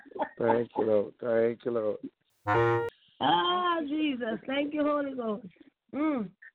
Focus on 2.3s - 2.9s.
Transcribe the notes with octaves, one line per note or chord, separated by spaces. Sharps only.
G#2
A#2 A#4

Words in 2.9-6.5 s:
ah, Jesus. Thank you, Holy Ghost. Mm.